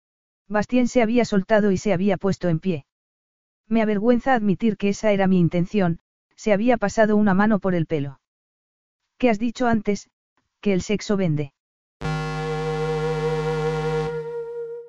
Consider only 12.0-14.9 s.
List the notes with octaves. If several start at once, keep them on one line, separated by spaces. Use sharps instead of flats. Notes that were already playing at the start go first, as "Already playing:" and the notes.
G#1 D#3 A#4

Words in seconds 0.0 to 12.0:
Bastien se había soltado y se había puesto en pie. Me avergüenza admitir que esa era mi intención, se había pasado una mano por el pelo. ¿Qué has dicho antes? Que el sexo vende.